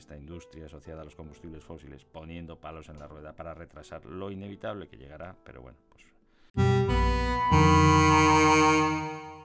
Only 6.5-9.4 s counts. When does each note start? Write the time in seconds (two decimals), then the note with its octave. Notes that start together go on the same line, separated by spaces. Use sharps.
6.57 F#2 B2 G3
6.89 A#1 B3 B5
7.51 F2 D3 D#3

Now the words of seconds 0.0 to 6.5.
esta industria asociada a los combustibles fósiles, poniendo palos en la rueda para retrasar lo inevitable que llegará, pero bueno, pues